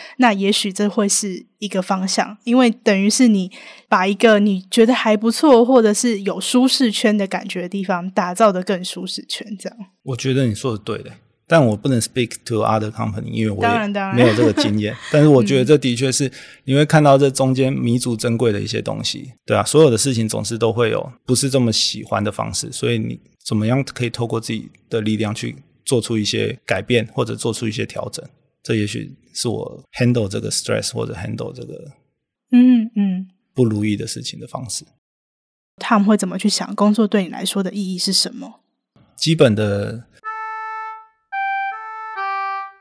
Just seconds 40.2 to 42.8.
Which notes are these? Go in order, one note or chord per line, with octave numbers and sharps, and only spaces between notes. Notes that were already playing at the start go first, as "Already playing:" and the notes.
A4
G5
A4
G4